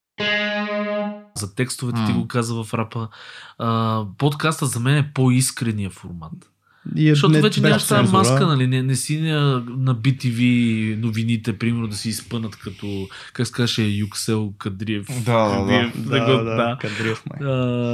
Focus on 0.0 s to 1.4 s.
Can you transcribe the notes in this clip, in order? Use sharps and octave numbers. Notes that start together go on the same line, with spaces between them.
G#3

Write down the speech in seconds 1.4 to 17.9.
за текстовете, mm. ти го каза в рапа. А, подкаста за мен е по-искрения формат. И е Защото не, вече нямаш тази маска, нали? Не, не си на, на BTV новините, примерно да си изпънат като, как се каже, Юксел Кадриев. Да, Кадриев, да, да, да, да, да, Кадриев, май. А,